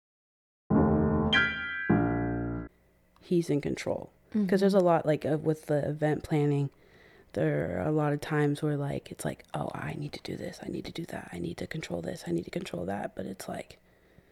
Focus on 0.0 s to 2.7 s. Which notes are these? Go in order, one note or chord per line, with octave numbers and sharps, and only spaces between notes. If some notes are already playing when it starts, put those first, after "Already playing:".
F1 D#2
F6 G6 G#6 B6 D7 G7
A#1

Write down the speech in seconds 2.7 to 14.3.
he's in control. Because there's a lot like uh, with the event planning there are a lot of times where like it's like oh i need to do this i need to do that i need to control this i need to control that but it's like